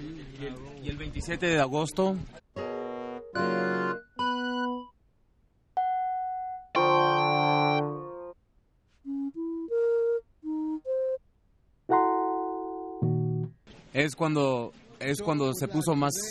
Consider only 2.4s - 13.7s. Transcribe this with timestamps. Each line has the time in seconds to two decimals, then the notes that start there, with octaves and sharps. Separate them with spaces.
2.56 B2 G#4 A#4 C#5
3.35 C#3 F#3 A#3 D#4 F4 D5 F#6
4.19 B3 B4 B5 F#6
5.77 F#5
6.76 D3 F3 A#4 G5 C6 C#6
9.05 C#4
9.35 E4
9.69 A#4
10.44 D#4
10.86 C5
11.89 E4 F#4 A4 F#5 A#5 C6
13.02 A#2 D#3 F#4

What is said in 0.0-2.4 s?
Y el, y el 27 de agosto